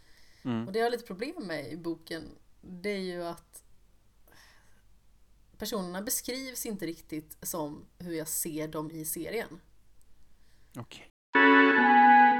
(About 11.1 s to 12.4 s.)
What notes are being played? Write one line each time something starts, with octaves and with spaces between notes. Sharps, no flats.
C#4 F#4 A4 B5
B3 G#5